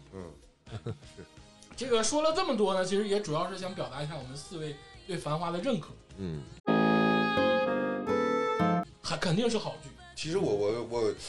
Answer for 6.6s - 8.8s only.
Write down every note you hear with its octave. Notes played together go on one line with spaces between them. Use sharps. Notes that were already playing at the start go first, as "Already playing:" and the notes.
A1 G#4
F#1 C5
G1 A#3
D#1 G#4 A4 B4
G#2 F3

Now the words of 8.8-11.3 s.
还肯定是好剧。其实我我我，